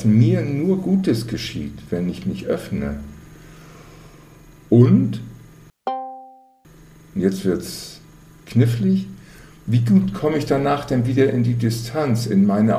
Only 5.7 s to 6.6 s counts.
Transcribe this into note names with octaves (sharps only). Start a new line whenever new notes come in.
C4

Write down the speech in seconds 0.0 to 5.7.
mir nur Gutes geschieht, wenn ich mich öffne? Und,